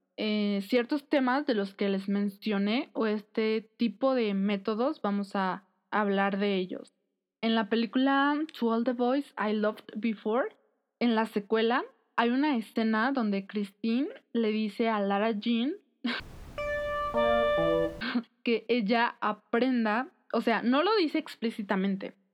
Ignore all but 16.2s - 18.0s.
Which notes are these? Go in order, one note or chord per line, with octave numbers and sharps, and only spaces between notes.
D5
A#3 D5
E3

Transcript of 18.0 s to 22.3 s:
que ella aprenda, o sea, no lo dice explícitamente,